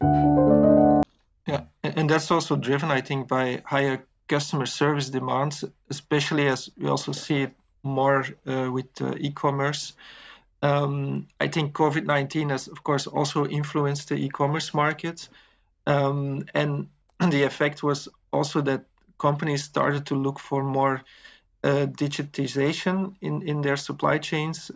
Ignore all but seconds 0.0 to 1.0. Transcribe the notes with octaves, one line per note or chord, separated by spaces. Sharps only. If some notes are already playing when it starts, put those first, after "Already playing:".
D2 F#5
D4
C5
A3 D5
D#5
D4
F#5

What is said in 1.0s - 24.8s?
Yeah, and that's also driven, I think, by higher customer service demands, especially as we also see it more uh, with uh, e-commerce. Um, I think COVID 19 has, of course, also influenced the e commerce market. Um, and the effect was also that companies started to look for more uh, digitization in, in their supply chains.